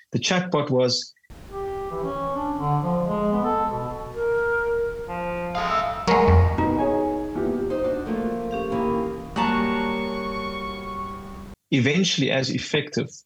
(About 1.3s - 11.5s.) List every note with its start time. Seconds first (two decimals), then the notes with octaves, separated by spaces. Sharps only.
1.51 G4
1.90 E3
2.03 C#4
2.35 D4
2.58 D3
2.82 F3
3.03 G#3
3.32 B3
3.44 A4
3.70 B2
4.14 A#4
5.08 F3
5.55 G#3 A4 F5
5.69 E5
6.07 F#3 G#3 A#4
6.28 F2
6.58 B2 D#4
6.79 G#4 C#5 G#5
7.35 E2 A#2 G4
7.70 D#4 C5
7.84 D4 F#4
8.06 F3 A3 A#3
8.51 C#4 G4 F5
8.70 D#3 E3 A#3
9.36 F#3 G3 A#3 A5 A#5 C#6 F#6